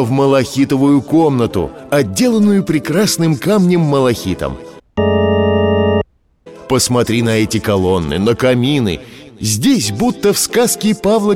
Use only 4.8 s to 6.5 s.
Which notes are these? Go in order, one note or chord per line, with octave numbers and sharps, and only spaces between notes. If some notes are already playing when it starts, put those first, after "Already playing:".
F#2 G#3 A3 G#4 D5 A#5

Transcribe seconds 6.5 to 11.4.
Посмотри на эти колонны, на камины Здесь будто в сказки Павла